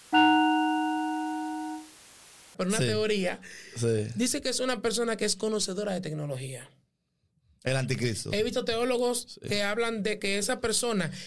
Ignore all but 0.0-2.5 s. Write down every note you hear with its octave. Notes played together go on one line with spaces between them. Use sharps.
D#4 F#5 A#5 F#6 F7